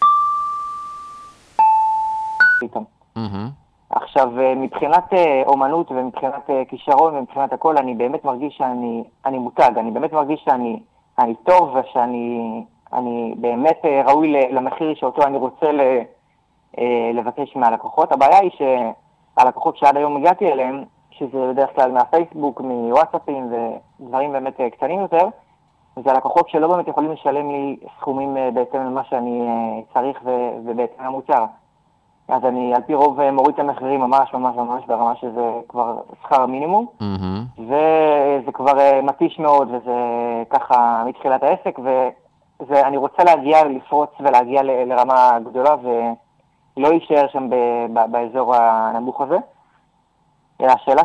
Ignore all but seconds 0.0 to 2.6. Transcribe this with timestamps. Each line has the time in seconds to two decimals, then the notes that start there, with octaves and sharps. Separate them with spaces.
0.02 D6
1.59 A5
2.40 F#6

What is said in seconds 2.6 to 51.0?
איתם. מהמם. עכשיו, אה, מבחינת אומנות ומבחינת כישרון ומבחינת הכל, אני באמת מרגיש שאני אני מותג, אני באמת מרגיש שאני אני טוב ושאני אני באמת ראוי למחיר שאותו אני רוצה ל, לבקש מהלקוחות. הבעיה היא שהלקוחות שעד היום הגעתי אליהם, שזה בדרך כלל מהפייסבוק, מוואטסאפים ודברים באמת אה, קטנים יותר, זה הלקוחות שלא באמת יכולים לשלם לי סכומים אה, בהתאם למה שאני אה, צריך ו- ובהתאם למוצר. אז אני על פי רוב אה, מוריד את המחירים ממש ממש ממש ברמה שזה כבר שכר מינימום, מהמם. וזה כבר אה, מתיש מאוד, וזה ככה מתחילת העסק, ואני רוצה להגיע, לפרוץ ולהגיע ל- לרמה גדולה, ולא להישאר שם ב- ב- באזור הנמוך הזה. השאלה